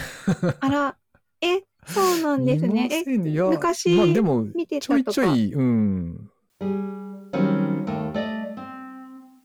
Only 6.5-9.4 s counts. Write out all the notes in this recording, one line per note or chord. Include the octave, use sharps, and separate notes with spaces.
G3 G#4
D#3 F#3 G3 A#3 C4 C#4
D#2 A3 G5
A3 D5 D#5
C4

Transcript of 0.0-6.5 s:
あら、え、そうなんですね。え、昔まあでも、見てちょたとか？いちょい、うん。